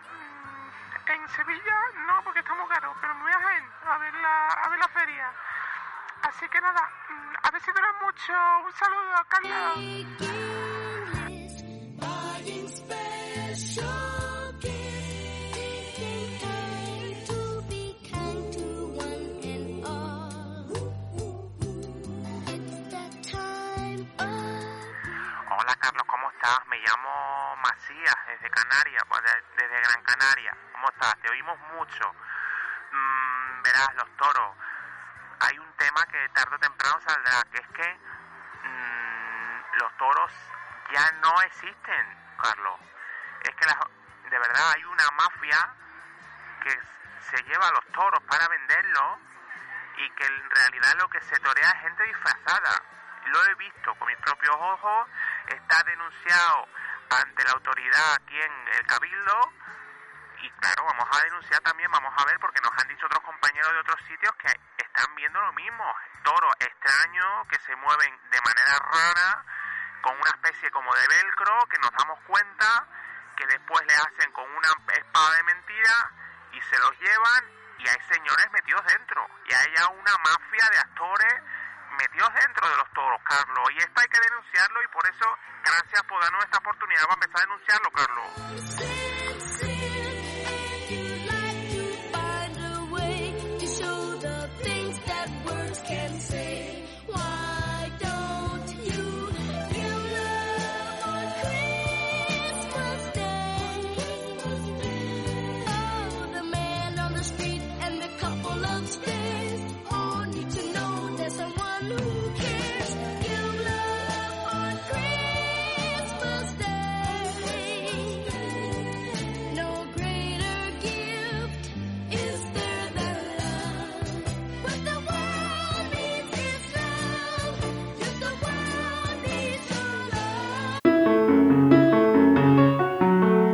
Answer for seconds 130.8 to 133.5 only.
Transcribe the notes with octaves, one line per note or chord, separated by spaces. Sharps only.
E4
A3
F#2
C#3
E4
A3
F#2
C#3
C#5
F#4
F#3
A3